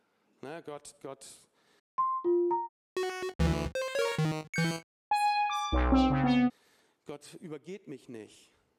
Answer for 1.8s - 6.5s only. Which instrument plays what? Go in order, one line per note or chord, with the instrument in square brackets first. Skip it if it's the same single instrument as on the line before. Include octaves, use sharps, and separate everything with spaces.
[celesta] C6
F4
A#5
[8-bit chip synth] F#4
D2 E3
C5
A#4 C#5
D#3
E3 G6 C#7
[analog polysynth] G#5
D6
B1
C4
C#3
B3